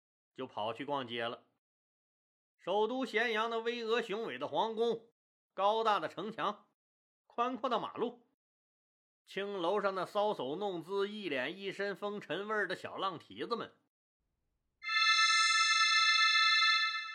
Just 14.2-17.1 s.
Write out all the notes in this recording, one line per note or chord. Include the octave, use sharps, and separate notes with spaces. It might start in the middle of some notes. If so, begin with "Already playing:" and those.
E6 A6 C7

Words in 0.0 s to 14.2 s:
就跑去逛街了。首都咸阳的巍峨雄伟的皇宫、高大的城墙、宽阔的马路、青楼上那搔首弄姿、一脸一身风尘味的小浪蹄子们，